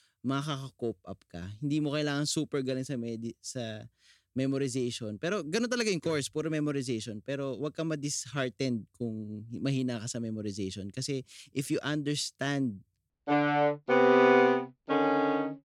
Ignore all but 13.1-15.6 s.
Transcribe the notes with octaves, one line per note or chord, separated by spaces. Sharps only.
D3
C3 B3
D3 D#3 C#4